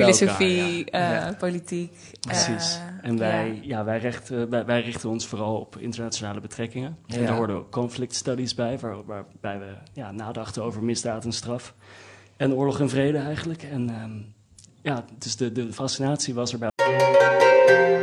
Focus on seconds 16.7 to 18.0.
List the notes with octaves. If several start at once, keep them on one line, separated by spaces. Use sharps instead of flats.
A#4 C#5
C3
A#4 C#5
C#4
G4 A#4
C4 G4 A#4
F3 G4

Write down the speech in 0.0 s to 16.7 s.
elkaar, filosofie, ja. eh, Ja. politiek. Precies. en wij, ja. ja. wij, richten, wij, wij richten ons vooral op internationale betrekkingen. En daar hoorden ook conflict studies bij, waar, waarbij we ja, nadachten over misdaad en straf. En oorlog en vrede eigenlijk. En ehm, ja, dus de, de fascinatie was er bij